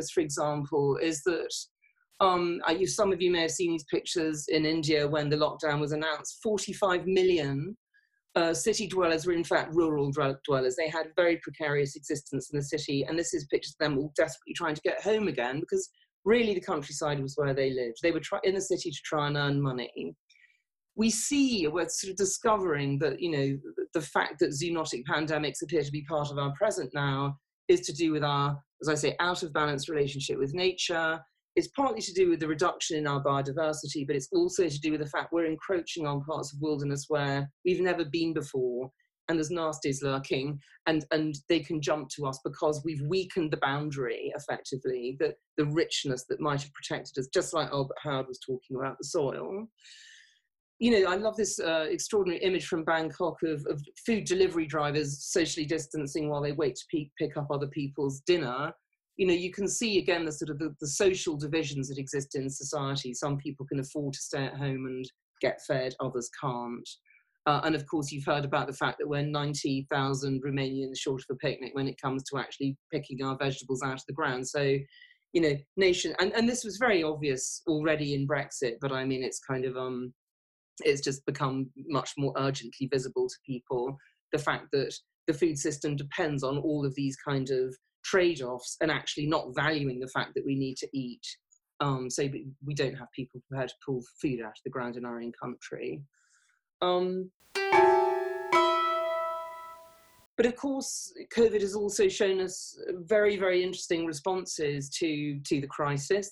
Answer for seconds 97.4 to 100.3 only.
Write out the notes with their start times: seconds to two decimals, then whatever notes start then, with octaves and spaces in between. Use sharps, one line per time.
97.55 G4
97.72 F4 F#4 E5 G#5 A5
98.53 F4 D#5 E5 B5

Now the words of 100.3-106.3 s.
but of course, COVID has also shown us very, very interesting responses to to the crisis.